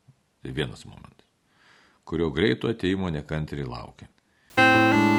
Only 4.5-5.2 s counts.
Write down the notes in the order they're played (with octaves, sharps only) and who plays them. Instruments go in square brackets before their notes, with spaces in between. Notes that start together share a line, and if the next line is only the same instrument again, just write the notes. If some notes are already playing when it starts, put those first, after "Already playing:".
[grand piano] A2 [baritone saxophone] C4
[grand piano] A2
[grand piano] G#3 [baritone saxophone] D4